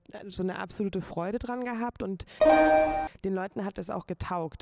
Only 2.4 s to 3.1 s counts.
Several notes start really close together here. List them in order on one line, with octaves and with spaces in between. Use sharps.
D#5 D#4 G5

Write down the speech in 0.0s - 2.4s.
so eine absolute Freude dran gehabt und